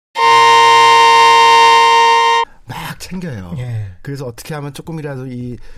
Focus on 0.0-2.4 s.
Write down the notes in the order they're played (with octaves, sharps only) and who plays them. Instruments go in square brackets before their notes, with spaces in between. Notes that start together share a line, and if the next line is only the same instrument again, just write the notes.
[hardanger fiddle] A#4 C6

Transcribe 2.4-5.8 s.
막 챙겨요. 예. 그래서 어떻게 하면 조금이라도 이